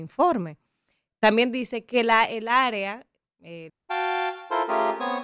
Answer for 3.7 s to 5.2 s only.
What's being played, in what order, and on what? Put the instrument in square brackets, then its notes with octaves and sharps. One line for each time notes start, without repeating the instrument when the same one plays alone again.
[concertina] F#4 F5 G5 A5
E4 F4 A4 A#4 C5
A3 C#4 F4 G4 G#4 A#4
B3 C4 C#5 C#6 D#6